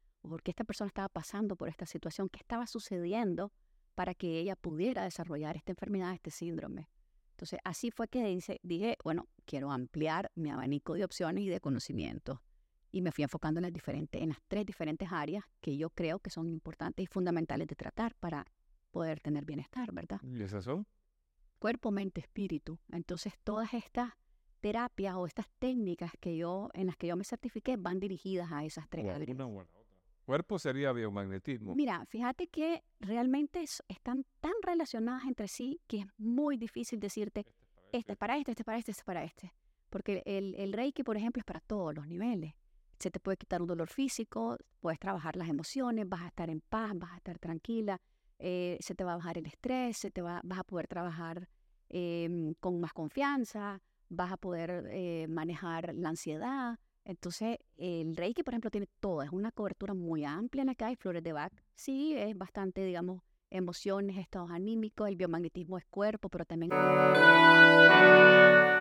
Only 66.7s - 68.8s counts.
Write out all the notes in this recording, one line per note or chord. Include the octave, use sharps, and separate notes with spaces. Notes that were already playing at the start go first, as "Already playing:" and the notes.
Already playing: D3 F#3 B3
E3 D4 B4
D3 F#3 B3 D4 F#4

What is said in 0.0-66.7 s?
o por qué esta persona estaba pasando por esta situación, qué estaba sucediendo para que ella pudiera desarrollar esta enfermedad, este síndrome. Entonces, así fue que dice, dije, bueno, quiero ampliar mi abanico de opciones y de conocimientos. Y me fui enfocando en las, diferentes, en las tres diferentes áreas que yo creo que son importantes y fundamentales de tratar para poder tener bienestar, ¿verdad? ¿Y es eso? Cuerpo, mente, espíritu. Entonces, todas estas terapias o estas técnicas que yo, en las que yo me certifiqué van dirigidas a esas tres áreas. Una otra. Cuerpo sería biomagnetismo. Mira, fíjate que realmente están tan relacionadas entre sí que es muy difícil decirte, este, este es para este, este es para este, este es para este. Porque el, el Reiki, por ejemplo, es para todos los niveles. Se te puede quitar un dolor físico, puedes trabajar las emociones, vas a estar en paz, vas a estar tranquila, eh, se te va a bajar el estrés, se te va, vas a poder trabajar em, con más confianza, vas a poder eh, manejar la ansiedad. Entonces, el Reiki, por ejemplo, tiene todo, es una cobertura muy amplia en la que hay flores de Bach. Sí, es bastante, digamos, emociones, estados anímicos, el biomagnetismo es cuerpo, pero también